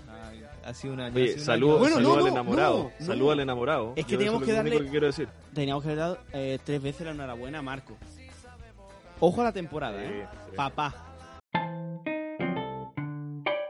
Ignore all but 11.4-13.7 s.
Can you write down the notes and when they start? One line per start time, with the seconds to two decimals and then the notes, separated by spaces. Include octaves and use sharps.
11.54 E3 C5 A5
12.06 D#4
12.39 D2 F3 F#3 C4
12.56 C2 A4
12.97 D3
13.46 C#5 D5 G5 B5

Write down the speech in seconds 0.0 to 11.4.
Ay, ha sido un año. Oye, sido un saludo, año. Bueno, saludo no, al enamorado. no, no. saludo al enamorado. Es que Yo teníamos que darle- que quiero decir. Teníamos que dado eh, tres veces la enhorabuena a Marco. Ojo a la temporada, ¿eh? Papá,